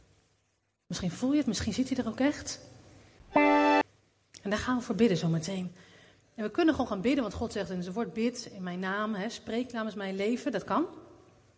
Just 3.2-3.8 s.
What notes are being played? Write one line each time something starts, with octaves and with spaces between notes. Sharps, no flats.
D4 G4 B4 E5 A5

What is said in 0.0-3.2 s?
Misschien voel je het, misschien ziet hij er ook echt.